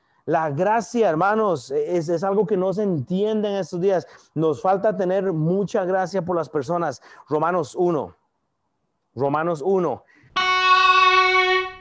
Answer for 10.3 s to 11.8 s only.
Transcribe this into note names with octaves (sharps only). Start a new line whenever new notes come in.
F#4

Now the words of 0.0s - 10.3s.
La gracia, hermanos, es, es, algo que no se entiende en estos días. Nos falta tener mucha gracia por las personas. Romanos 1. Romanos 1.